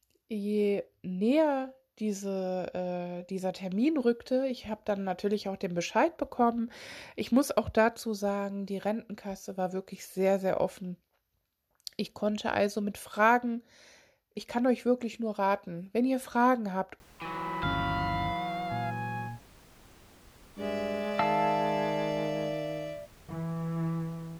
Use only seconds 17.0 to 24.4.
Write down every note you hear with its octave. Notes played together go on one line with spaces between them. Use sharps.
E3 F#3 B5
G1 D#2 C#4 F5
A#2 G#5
G2 G#3 D5 E5
D#3 F5 A5 E6
E3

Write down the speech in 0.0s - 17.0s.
je näher diese, äh, dieser Termin rückte, ich habe dann natürlich auch den Bescheid bekommen. Ich muss auch dazu sagen, die Rentenkasse war wirklich sehr, sehr offen. Ich konnte also mit Fragen, ich kann euch wirklich nur raten, wenn ihr Fragen habt,